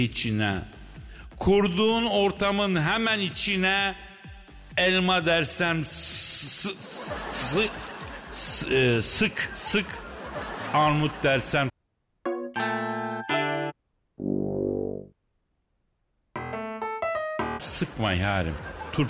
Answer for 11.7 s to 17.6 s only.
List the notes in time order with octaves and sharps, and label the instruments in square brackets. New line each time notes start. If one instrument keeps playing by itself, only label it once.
[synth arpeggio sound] B3 F4 C#5
[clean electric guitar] A#2 A3 [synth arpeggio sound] G5 A5 G6
[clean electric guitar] D3 D4 [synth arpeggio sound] E4 G4 E5
[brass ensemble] G1
[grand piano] E1
A3
A4
E5
D#5
D#1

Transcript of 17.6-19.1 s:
sıkma yarim. Turp